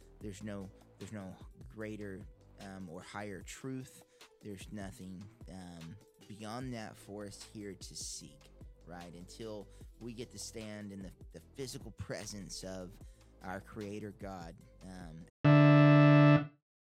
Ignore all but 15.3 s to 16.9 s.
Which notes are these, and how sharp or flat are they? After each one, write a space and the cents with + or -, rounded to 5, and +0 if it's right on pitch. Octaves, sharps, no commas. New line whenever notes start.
D3 +0 E5 +0